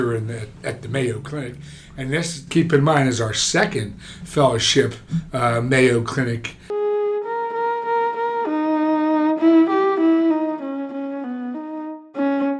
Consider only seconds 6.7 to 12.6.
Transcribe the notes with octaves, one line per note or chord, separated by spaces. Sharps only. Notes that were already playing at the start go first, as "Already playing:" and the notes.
Already playing: G#4
A#4
A#4
A#4
A#4
D#4
E4
G4
E4
D#4
C#4
C#4
B3
D#4
C#4